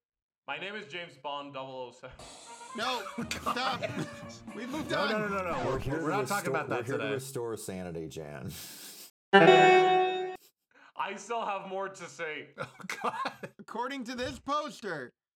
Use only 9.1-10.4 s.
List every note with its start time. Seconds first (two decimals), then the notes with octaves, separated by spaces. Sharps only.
9.33 G3
9.40 E3
9.47 F#4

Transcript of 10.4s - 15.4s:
I still have more to say. Oh god. According to this poster,